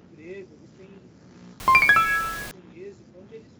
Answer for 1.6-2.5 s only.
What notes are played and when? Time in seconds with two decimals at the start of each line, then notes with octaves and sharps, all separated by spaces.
1.68 C6
1.75 D7
1.82 C#7
1.89 G#6
1.96 E6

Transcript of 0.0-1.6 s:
emprego, eles têm, eles